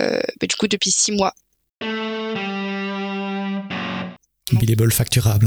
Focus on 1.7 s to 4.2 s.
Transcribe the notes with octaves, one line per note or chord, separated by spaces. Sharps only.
A3
G3
F#2 A#2